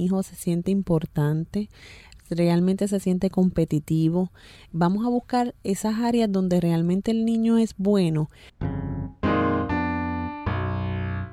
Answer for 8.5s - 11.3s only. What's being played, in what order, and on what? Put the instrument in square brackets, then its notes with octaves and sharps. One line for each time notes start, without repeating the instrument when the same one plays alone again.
[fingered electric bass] G1 F2 C#3
[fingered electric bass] F2 C4 [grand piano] A#2 D#3 G#3
[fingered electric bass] F2 A#3 B3 [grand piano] D4
[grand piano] B1 [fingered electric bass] F#2